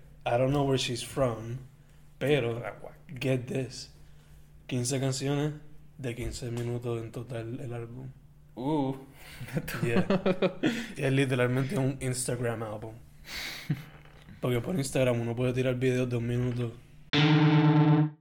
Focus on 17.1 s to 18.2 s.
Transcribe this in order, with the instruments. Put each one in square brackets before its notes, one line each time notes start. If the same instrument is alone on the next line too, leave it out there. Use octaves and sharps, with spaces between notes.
[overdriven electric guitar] D3 D#3